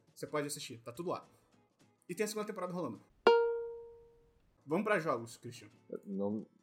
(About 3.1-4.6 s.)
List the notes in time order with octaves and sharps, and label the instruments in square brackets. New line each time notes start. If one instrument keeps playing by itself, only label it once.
[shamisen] A#4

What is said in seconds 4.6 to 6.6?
Vamos pra jogos, Christian. Não...